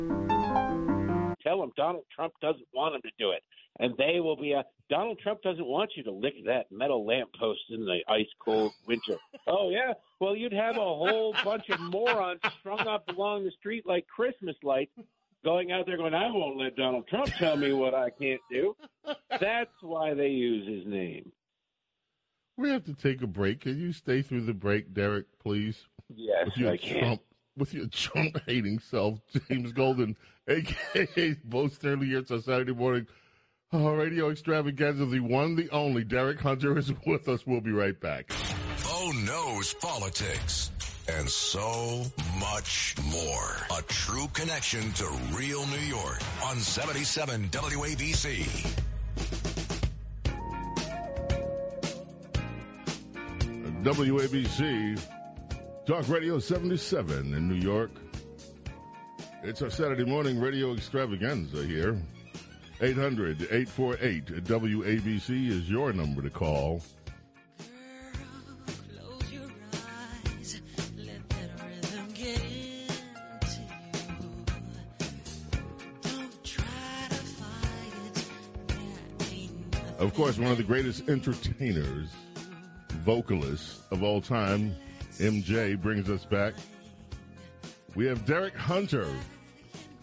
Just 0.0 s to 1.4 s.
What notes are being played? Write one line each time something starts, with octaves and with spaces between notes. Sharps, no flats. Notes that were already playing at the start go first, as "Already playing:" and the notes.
Already playing: E3
G2
G#3 A5
G#5
C4
G5
E3
G2
F3